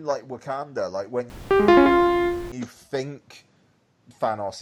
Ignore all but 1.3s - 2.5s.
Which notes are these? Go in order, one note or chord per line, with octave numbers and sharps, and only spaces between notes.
G4
G#3
F4
C#4
F4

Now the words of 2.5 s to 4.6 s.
you think Thanos